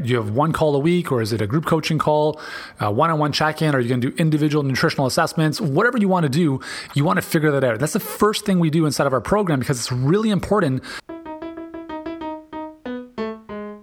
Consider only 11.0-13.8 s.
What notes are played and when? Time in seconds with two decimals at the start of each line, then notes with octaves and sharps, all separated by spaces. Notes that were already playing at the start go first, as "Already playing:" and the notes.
11.09 E4
11.26 D#4
11.42 E4
11.57 E4
11.74 E4
11.89 D#4
12.06 E4
12.21 D#4
12.53 D#4
12.86 B3
13.18 A3
13.49 G#3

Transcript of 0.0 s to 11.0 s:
You have one call a week, or is it a group coaching call, uh, one on one check in? Are you going to do individual nutritional assessments? Whatever you want to do, you want to figure that out. That's the first thing we do inside of our program because it's really important